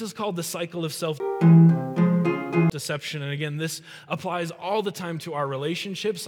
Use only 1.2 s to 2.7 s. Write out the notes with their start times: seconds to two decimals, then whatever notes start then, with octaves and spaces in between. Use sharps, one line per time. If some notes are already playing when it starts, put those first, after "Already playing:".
Already playing: G4 A#4
1.41 E3 G#3
1.69 C3
1.96 F3 G#3
2.25 C#3 F4 G#4
2.53 E3 F4 G#4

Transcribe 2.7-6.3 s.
deception. And again, this applies all the time to our relationships.